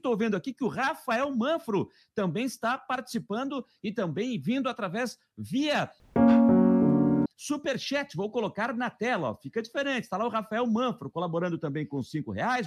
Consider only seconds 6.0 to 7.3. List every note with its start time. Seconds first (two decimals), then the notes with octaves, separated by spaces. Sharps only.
6.16 A#3 C#4
6.49 F#3
6.82 D3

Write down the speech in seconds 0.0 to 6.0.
Estou vendo aqui que o Rafael Manfro também está participando e também vindo através via